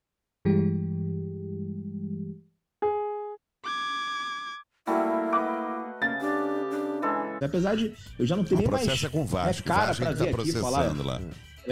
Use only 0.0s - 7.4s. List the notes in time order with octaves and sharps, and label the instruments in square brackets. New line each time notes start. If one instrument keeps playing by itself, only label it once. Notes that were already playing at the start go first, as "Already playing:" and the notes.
[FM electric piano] G2 E3 G3 G#3 G4
[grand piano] G#4
[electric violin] D6 G#6
[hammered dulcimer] G3 A3 F#4 [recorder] A#3 [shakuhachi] E4
[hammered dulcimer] B4 D#5 F#5 [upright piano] D6
[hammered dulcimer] C#3 [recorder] A#3 [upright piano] A6
[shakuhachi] D4 [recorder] G4
[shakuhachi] D4
[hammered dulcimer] E3 G#3 A4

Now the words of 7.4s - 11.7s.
né? Apesar de eu já não ter nem processo mais é com o Vasco. é cara que tá vir aqui falar. lá.